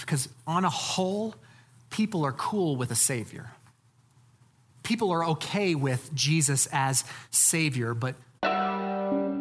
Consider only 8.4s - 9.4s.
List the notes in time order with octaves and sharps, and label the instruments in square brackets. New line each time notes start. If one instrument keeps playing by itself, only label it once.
[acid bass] G3 [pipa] A#4 E5 F#5
[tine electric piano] C#4